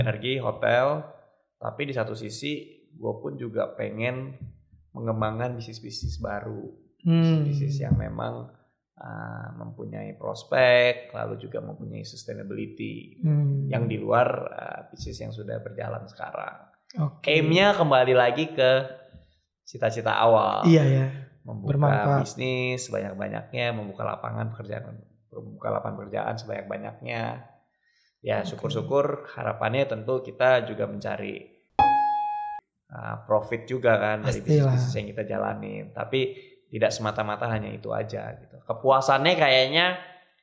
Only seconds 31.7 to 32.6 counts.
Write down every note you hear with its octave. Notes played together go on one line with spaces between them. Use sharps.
G#5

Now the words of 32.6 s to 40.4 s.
uh, profit juga kan dari Pastilah. bisnis yang kita jalani tapi tidak semata-mata hanya itu aja gitu kepuasannya kayaknya